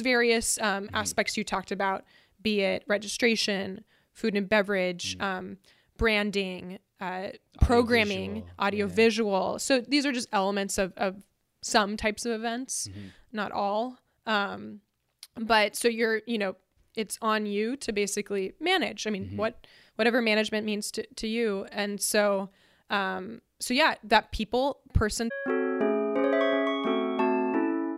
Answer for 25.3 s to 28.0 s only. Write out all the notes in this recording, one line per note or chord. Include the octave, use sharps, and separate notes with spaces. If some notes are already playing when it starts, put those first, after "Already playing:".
Already playing: C#5
C4 F#4 A4
A3 C#4 G#4
C#4 G#4 C5
C#5
E5
C#6
C#4 G#4
C#6
A3 C4 F#4 A4 C#6
A3 C4 F#4 A5
C#4 E4 A4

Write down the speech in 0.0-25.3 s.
various um, aspects you talked about, be it registration, food and beverage, um, branding, uh, programming, Audiovisual, audio yeah. visual. So these are just elements of, of some types of events, not all. But so you're, you know, it's on you to basically manage. I mean, what whatever management means to, to you. And so um so yeah, that people person